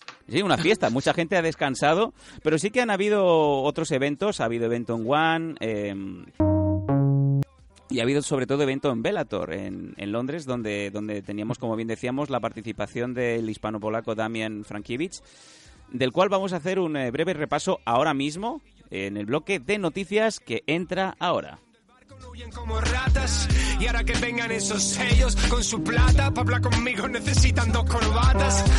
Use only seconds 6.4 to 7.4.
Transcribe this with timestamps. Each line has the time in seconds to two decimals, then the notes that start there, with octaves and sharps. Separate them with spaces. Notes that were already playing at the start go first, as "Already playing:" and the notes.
Already playing: F#2 D#4
6.89 C#3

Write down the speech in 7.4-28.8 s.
y ha habido sobre todo evento en Bellator, en, en Londres, donde, donde teníamos, como bien decíamos, la participación del hispano-polaco Damian Frankiewicz, del cual vamos a hacer un eh, breve repaso ahora mismo en el bloque de noticias que entra ahora. Huyen como ratas y ahora que vengan esos sellos con su plata para hablar conmigo necesitan dos corbatas